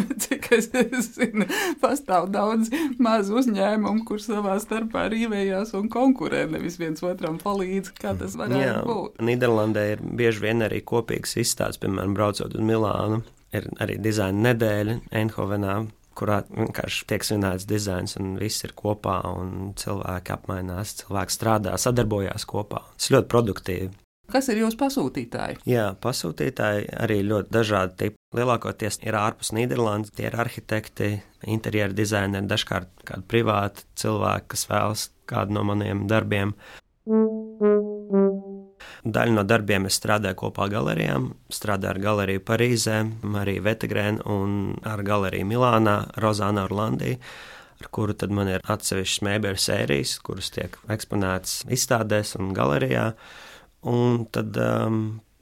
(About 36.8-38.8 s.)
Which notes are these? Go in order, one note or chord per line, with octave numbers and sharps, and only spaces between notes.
A3
G#3
G3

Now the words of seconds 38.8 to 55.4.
Daļu no darbiem es strādāju kopā ar galerijām. Strādāju ar galeriju Parīzē, Mariju Vetegrēnu un ar galeriju Milānā, Rozāna Orlandiju ar kuru tad man ir atsevišķas mēbeļu sērijas, kuras tiek eksponētas izstādēs un galerijā. Un tad um,